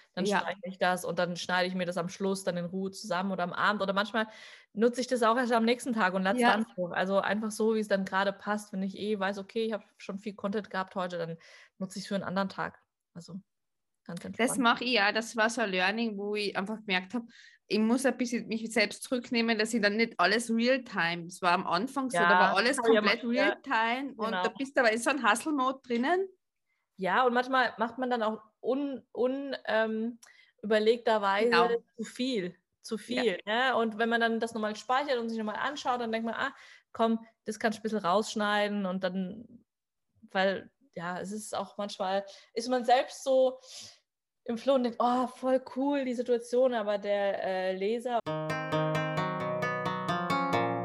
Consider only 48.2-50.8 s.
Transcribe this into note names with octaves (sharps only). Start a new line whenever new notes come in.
D#3
C4
D#3
C4
F#3
B2
B3
F#3
F3
C#4
A#2